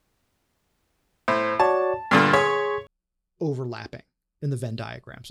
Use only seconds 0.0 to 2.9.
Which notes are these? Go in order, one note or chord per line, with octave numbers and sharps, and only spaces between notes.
A2 C5
F#4 C#5 D5 A5
G2 A#2 D3 F6
G#4 C#5 C6 B6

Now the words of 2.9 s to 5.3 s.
overlapping in the Venn diagrams